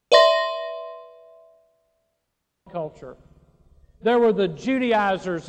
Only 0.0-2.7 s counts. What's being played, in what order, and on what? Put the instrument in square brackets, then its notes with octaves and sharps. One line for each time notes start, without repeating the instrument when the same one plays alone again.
[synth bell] B4 D5 E5 C6 A#6